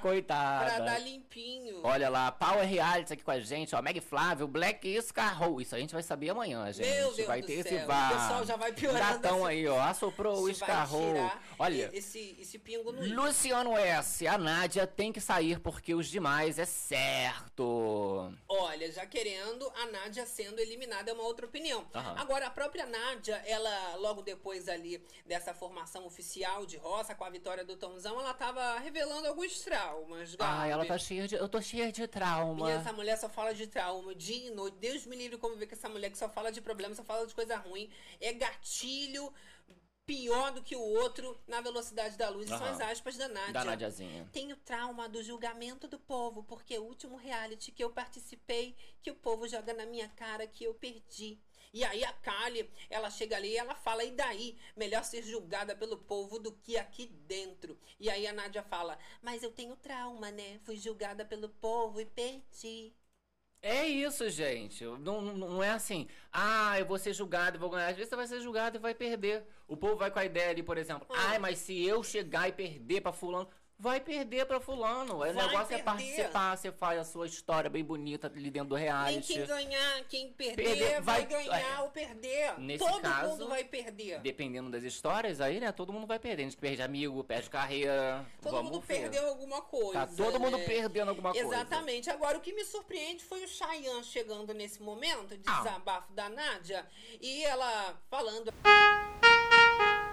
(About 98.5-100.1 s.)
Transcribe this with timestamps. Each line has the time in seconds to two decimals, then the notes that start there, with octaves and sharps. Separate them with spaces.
98.65 G#4
99.23 A#4
99.51 A#4
99.79 G#4